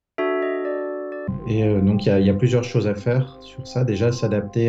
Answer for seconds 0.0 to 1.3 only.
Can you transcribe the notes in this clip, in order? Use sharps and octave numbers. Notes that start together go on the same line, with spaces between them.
D4 F#4 A4 E5
D#5
D5
D5